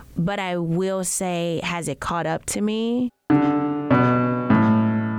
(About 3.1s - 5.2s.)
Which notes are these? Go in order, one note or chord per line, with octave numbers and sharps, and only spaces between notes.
D3
B2
A2